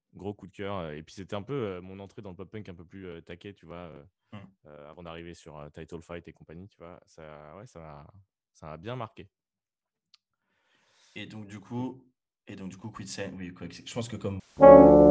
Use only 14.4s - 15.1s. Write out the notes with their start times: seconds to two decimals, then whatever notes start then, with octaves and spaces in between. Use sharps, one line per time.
14.59 D2 D3 F3 C#4